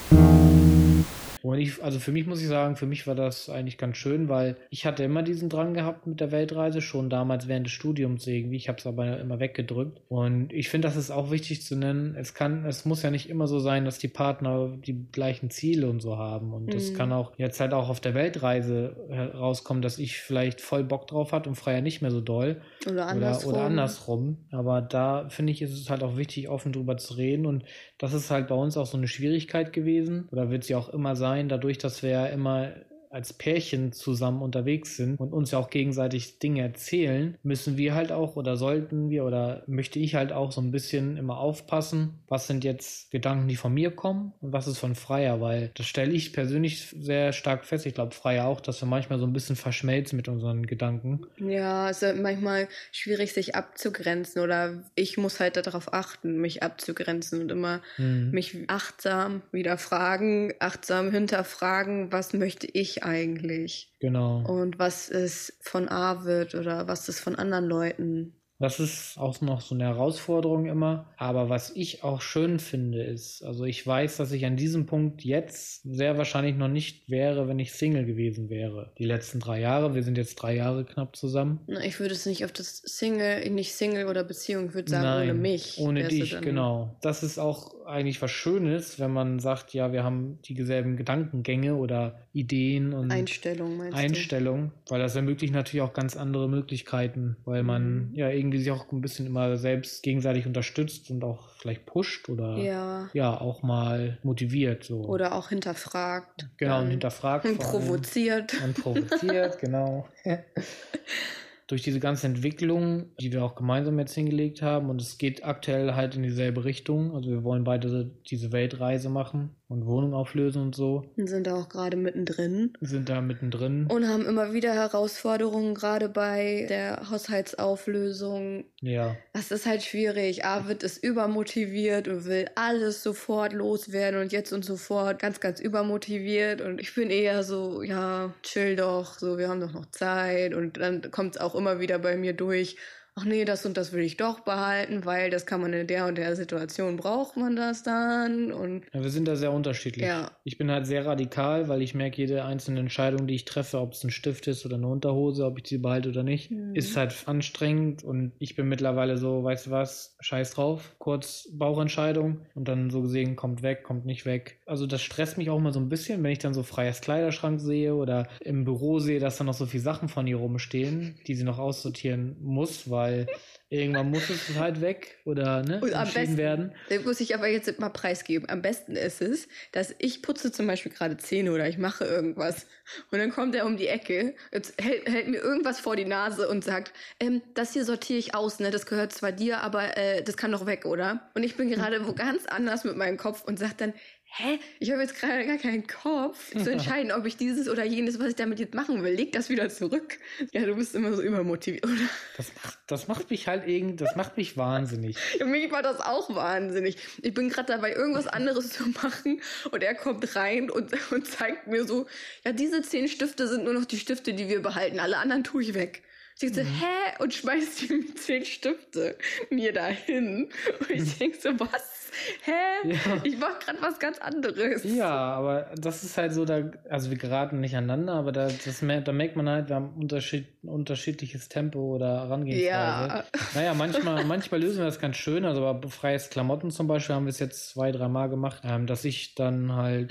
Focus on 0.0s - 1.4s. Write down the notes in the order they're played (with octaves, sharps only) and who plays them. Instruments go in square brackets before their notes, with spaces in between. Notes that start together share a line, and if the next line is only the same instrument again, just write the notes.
[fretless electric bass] E2 D#3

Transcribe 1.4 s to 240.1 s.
Und ich, also für mich muss ich sagen, für mich war das eigentlich ganz schön, weil ich hatte immer diesen Drang gehabt mit der Weltreise, schon damals während des Studiums irgendwie. Ich habe es aber immer weggedrückt. Und ich finde, das ist auch wichtig zu nennen. Es kann, es muss ja nicht immer so sein, dass die Partner die gleichen Ziele und so haben. Und es mhm. kann auch jetzt halt auch auf der Weltreise herauskommen, dass ich vielleicht voll Bock drauf hat und Freier nicht mehr so doll. Oder andersrum. Oder, oder andersrum. Aber da finde ich, ist es halt auch wichtig, offen drüber zu reden. Und das ist halt bei uns auch so eine Schwierigkeit gewesen. Oder wird sie auch immer sein, dadurch, dass wir ja immer als Pärchen zusammen unterwegs sind und uns ja auch gegenseitig Dinge erzählen, müssen wir halt auch oder sollten wir oder möchte ich halt auch so ein bisschen immer aufpassen, was sind jetzt Gedanken, die von mir kommen und was ist von Freier, weil das stelle ich persönlich sehr stark fest. Ich glaube, Freier auch, dass wir manchmal so ein bisschen verschmelzen mit unseren Gedanken. Ja, es ist manchmal schwierig, sich abzugrenzen oder ich muss halt darauf achten, mich abzugrenzen und immer mhm. mich achtsam wieder fragen, achtsam hinterfragen, was möchte ich eigentlich? Genau. Und was es von A wird oder was es von anderen Leuten das ist auch noch so eine Herausforderung immer. Aber was ich auch schön finde, ist, also ich weiß, dass ich an diesem Punkt jetzt sehr wahrscheinlich noch nicht wäre, wenn ich Single gewesen wäre. Die letzten drei Jahre, wir sind jetzt drei Jahre knapp zusammen. Ich würde es nicht auf das Single, nicht Single oder Beziehung, ich würde sagen, Nein, ohne mich. Ohne dich, genau. Das ist auch eigentlich was Schönes, wenn man sagt, ja, wir haben dieselben Gedankengänge oder Ideen und Einstellung, meinst Einstellung, weil das ermöglicht natürlich auch ganz andere Möglichkeiten, weil man mhm. ja irgendwie sich auch ein bisschen immer selbst gegenseitig unterstützt und auch vielleicht pusht oder ja, ja auch mal motiviert so. Oder auch hinterfragt. Genau und hinterfragt und provoziert. Und provoziert genau durch diese ganze Entwicklung, die wir auch gemeinsam jetzt hingelegt haben. Und es geht aktuell halt in dieselbe Richtung. Also wir wollen beide diese Weltreise machen und Wohnung auflösen und so. Und sind da auch gerade mittendrin. Sind da mittendrin. Und haben immer wieder Herausforderungen, gerade bei der Haushaltsauflösung. Ja. Das ist halt schwierig. Arvid ist übermotiviert und will alles sofort loswerden und jetzt und sofort ganz, ganz übermotiviert. Und ich bin eher so, ja, chill doch, so, wir haben doch noch Zeit. Und dann kommt es auch immer wieder bei mir durch ach nee, das und das will ich doch behalten, weil das kann man in der und der Situation braucht man das dann und ja, wir sind da sehr unterschiedlich. Ja. Ich bin halt sehr radikal, weil ich merke, jede einzelne Entscheidung, die ich treffe, ob es ein Stift ist oder eine Unterhose, ob ich sie behalte oder nicht, mhm. ist halt anstrengend und ich bin mittlerweile so, weißt du was, scheiß drauf, kurz Bauchentscheidung und dann so gesehen kommt weg, kommt nicht weg. Also das stresst mich auch mal so ein bisschen, wenn ich dann so freies Kleiderschrank sehe oder im Büro sehe, dass da noch so viele Sachen von ihr rumstehen, die sie noch aussortieren muss, weil weil irgendwann muss es halt weg oder ne, und am besten, werden. Muss ich aber jetzt mal preisgeben. Am besten ist es, dass ich putze zum Beispiel gerade Zähne oder ich mache irgendwas und dann kommt er um die Ecke, jetzt hält, hält mir irgendwas vor die Nase und sagt, ähm, das hier sortiere ich aus, ne, das gehört zwar dir, aber äh, das kann doch weg, oder? Und ich bin gerade wo ganz anders mit meinem Kopf und sag dann, hä, ich habe jetzt gerade gar keinen Kopf zu entscheiden, ob ich dieses oder jenes, was ich damit jetzt machen will, leg das wieder zurück. Ja, du bist immer so übermotiviert, oder? Das macht, das macht mich halt irgendwie, das macht mich wahnsinnig. Ja, mich war das auch wahnsinnig. Ich bin gerade dabei, irgendwas anderes zu machen und er kommt rein und, und zeigt mir so, ja, diese zehn Stifte sind nur noch die Stifte, die wir behalten. Alle anderen tue ich weg. Sie so, mhm. hä? Und schmeißt die zehn Stifte mir dahin. Und ich denk so, was? Hä? Ja. Ich mach gerade was ganz anderes. Ja, aber das ist halt so, da, also wir geraten nicht aneinander, aber da, das, da merkt man halt, wir haben unterschied, unterschiedliches Tempo oder Herangehensweise. Ja. Naja, manchmal, manchmal lösen wir das ganz schön, also bei freies Klamotten zum Beispiel haben wir es jetzt zwei, drei Mal gemacht, ähm, dass ich dann halt.